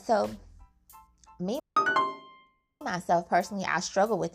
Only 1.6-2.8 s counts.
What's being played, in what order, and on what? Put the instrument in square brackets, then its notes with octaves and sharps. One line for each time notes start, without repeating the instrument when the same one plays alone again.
[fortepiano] D#6
F#6
C6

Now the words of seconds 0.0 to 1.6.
so me